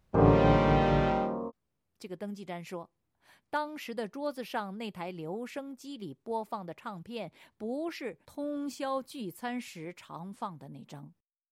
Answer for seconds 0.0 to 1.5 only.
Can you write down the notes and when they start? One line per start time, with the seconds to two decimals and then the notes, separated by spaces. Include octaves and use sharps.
0.14 A1 F#2 D3 D#3 F3 G3 A#3 C5